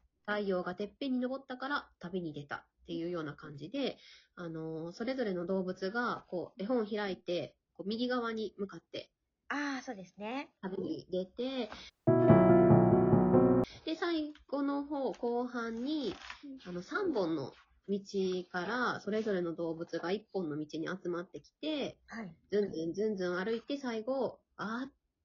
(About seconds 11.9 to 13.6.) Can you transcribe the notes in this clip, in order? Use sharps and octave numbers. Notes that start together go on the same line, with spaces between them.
B2 E4
F4
B1 E4
B2 F4
B1
B2
B1
B2 C4